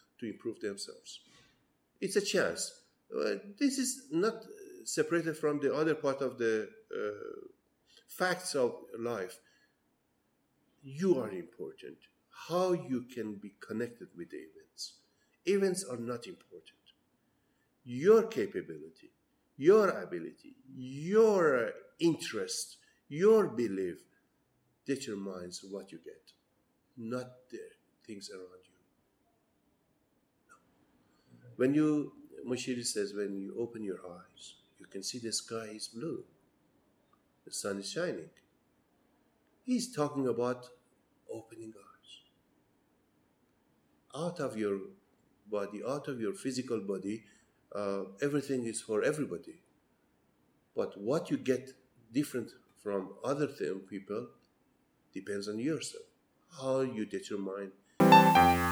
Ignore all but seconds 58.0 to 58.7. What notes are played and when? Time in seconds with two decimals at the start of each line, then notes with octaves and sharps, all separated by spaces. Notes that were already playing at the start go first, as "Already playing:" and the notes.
Already playing: E3 G3 C4
58.12 A5
58.35 F2 G5